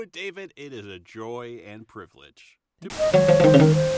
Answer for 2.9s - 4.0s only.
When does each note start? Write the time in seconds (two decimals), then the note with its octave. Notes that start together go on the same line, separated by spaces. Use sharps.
2.99 D#5
3.13 F#3 C#5
3.29 F3
3.40 F3
3.44 D#3 C5
3.54 C#3
3.59 D#3 A#4
3.75 C5